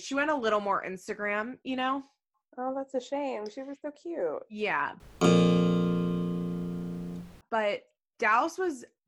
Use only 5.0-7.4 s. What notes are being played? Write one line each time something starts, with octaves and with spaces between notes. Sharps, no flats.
F2 A#2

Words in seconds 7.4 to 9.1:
but Dallas was